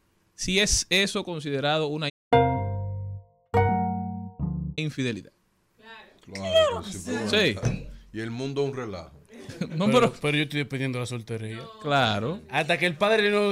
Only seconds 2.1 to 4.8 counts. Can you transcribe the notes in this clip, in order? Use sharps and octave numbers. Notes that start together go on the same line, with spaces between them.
E2 C3 C4 A#4 C5 F5
G1
G1 C2 G2 A#4 F#5
G2 F#3 A3
D2 F3